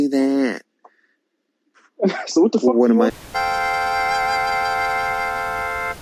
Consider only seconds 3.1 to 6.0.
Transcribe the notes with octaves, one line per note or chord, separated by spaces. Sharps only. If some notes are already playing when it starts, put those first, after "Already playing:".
A4 C5 F5 G5